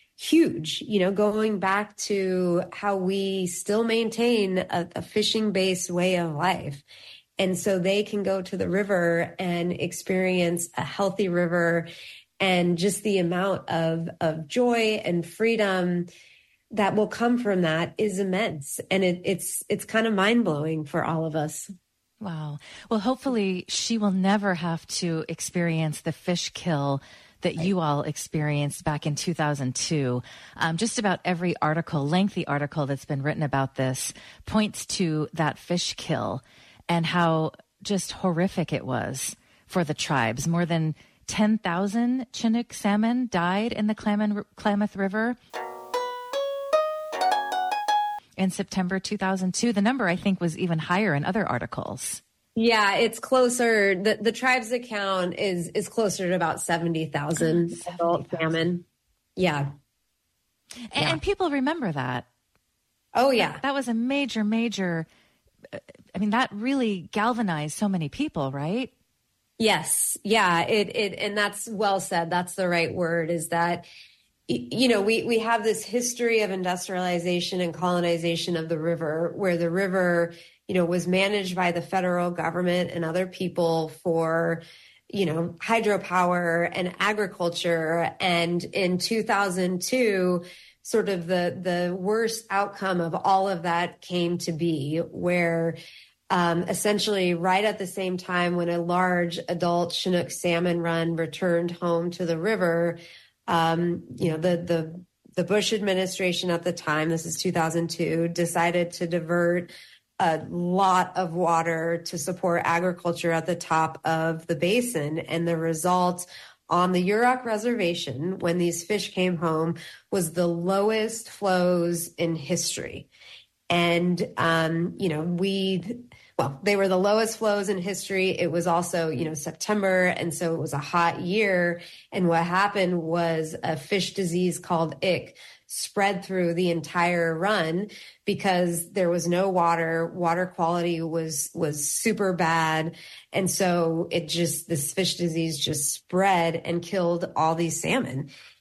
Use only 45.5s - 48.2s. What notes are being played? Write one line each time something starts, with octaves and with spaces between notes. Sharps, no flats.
B2 F#3 A#3
B4
C#5
D#5
C#3 F#3 A#3
F#5
G#5
F#5
G#5
G#5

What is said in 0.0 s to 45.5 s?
huge, you know, going back to how we still maintain a, a fishing based way of life. And so they can go to the river and experience a healthy river and just the amount of, of joy and freedom that will come from that is immense. And it, it's, it's kind of mind blowing for all of us. Wow. Well, hopefully she will never have to experience the fish kill that you all experienced back in 2002. Um, just about every article, lengthy article that's been written about this points to that fish kill and how just horrific it was for the tribes. More than 10,000 Chinook salmon died in the Klamath River